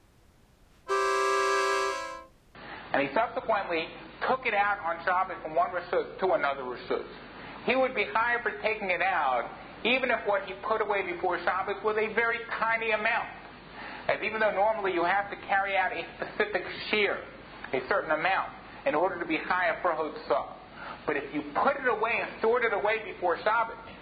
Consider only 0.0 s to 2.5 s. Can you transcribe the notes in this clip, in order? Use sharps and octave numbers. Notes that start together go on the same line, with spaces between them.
C#4 E4 G4 C5